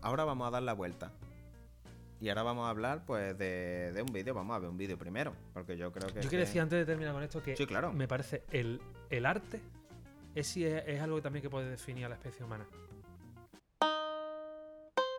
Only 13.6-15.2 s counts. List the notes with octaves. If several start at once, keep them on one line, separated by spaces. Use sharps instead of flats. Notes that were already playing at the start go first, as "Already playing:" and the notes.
D#4
C5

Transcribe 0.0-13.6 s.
Ahora vamos a dar la vuelta. Y ahora vamos a hablar, pues, de, de un vídeo. Vamos a ver un vídeo primero. Porque yo creo que. Yo quiero decir antes de terminar con esto que Sí, claro. me parece el, el arte es, es algo también que puede definir a la especie humana.